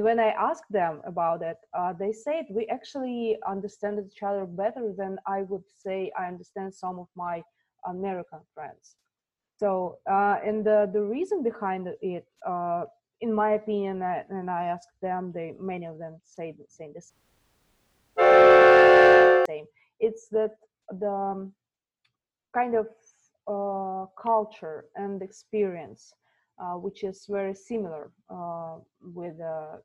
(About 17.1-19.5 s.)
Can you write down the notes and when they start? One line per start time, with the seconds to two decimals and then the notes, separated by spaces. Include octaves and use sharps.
18.19 F#4 A4 C5 D5 F5 G5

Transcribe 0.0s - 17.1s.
when i ask them about it uh, they said we actually understand each other better than i would say i understand some of my american friends so uh, and the, the reason behind it uh, in my opinion uh, and i asked them they many of them say saying the